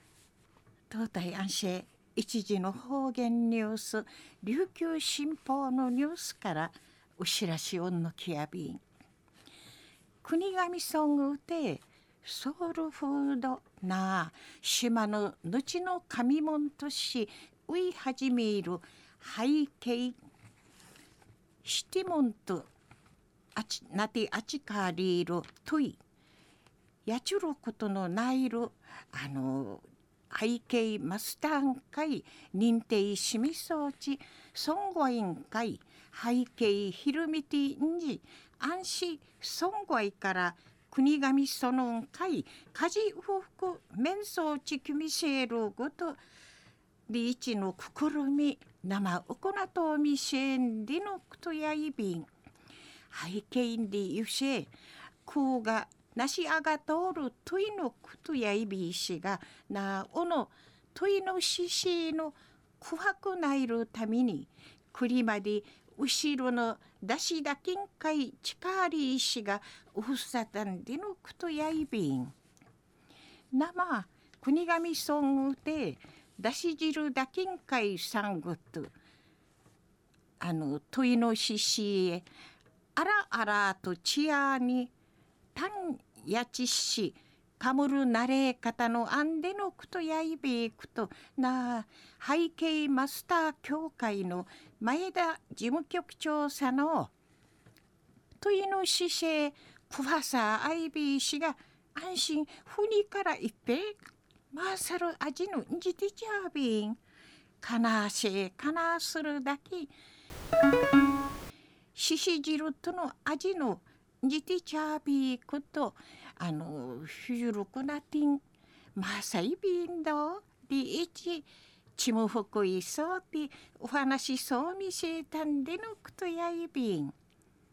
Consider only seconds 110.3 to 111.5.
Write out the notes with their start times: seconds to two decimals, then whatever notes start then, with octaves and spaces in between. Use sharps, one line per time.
110.53 E5
110.63 C#4
110.73 B4
110.83 C#5
110.93 C#4